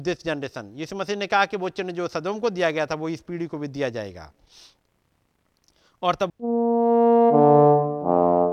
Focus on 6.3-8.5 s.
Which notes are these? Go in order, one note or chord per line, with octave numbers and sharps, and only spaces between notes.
A#3
D3
F2